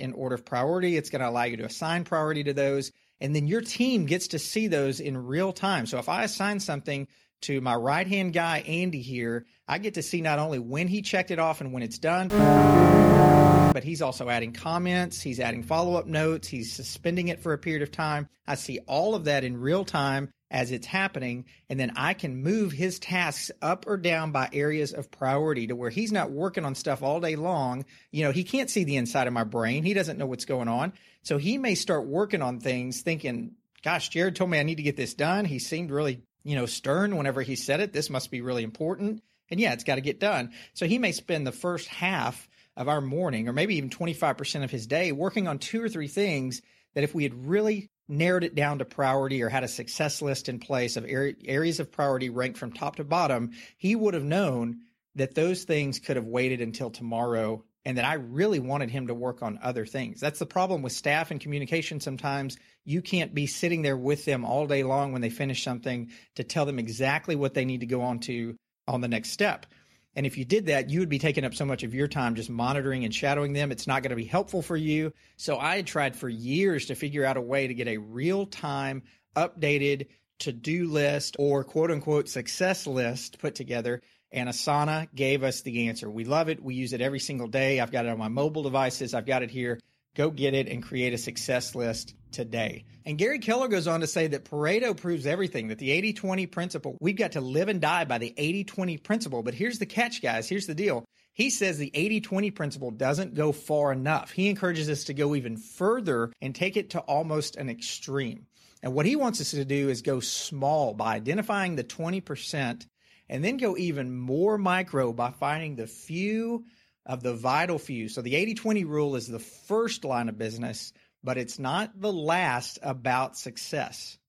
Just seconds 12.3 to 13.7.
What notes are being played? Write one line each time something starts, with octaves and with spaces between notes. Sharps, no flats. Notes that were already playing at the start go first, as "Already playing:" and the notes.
Already playing: G#3
D3
G2
F3
G#3
D3
G2
F3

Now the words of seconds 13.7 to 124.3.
but he's also adding comments, he's adding follow up notes, he's suspending it for a period of time. I see all of that in real time as it's happening. And then I can move his tasks up or down by areas of priority to where he's not working on stuff all day long. You know, he can't see the inside of my brain. He doesn't know what's going on. So he may start working on things thinking, gosh, Jared told me I need to get this done. He seemed really, you know, stern whenever he said it. This must be really important. And yeah, it's got to get done. So he may spend the first half of our morning or maybe even 25% of his day working on two or three things that if we had really narrowed it down to priority or had a success list in place of areas of priority ranked from top to bottom, he would have known that those things could have waited until tomorrow and that I really wanted him to work on other things. That's the problem with staff and communication. Sometimes you can't be sitting there with them all day long when they finish something to tell them exactly what they need to go on to on the next step. And if you did that, you would be taking up so much of your time just monitoring and shadowing them. It's not going to be helpful for you. So I had tried for years to figure out a way to get a real time, updated to do list or quote unquote success list put together. And Asana gave us the answer. We love it. We use it every single day. I've got it on my mobile devices. I've got it here. Go get it and create a success list today. And Gary Keller goes on to say that Pareto proves everything, that the 80 20 principle, we've got to live and die by the 80 20 principle. But here's the catch, guys. Here's the deal. He says the 80 20 principle doesn't go far enough. He encourages us to go even further and take it to almost an extreme. And what he wants us to do is go small by identifying the 20% and then go even more micro by finding the few of the vital few. So the 80 20 rule is the first line of business, but it's not the last about success.